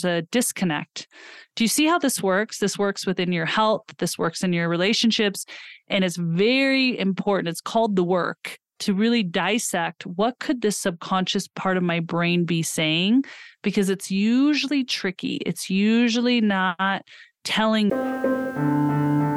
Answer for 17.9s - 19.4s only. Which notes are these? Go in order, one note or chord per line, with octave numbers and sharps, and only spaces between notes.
C4
C4
D3
D3
D3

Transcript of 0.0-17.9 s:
a disconnect. Do you see how this works? This works within your health, this works in your relationships. And it's very important. It's called the work to really dissect what could this subconscious part of my brain be saying because it's usually tricky. It's usually not telling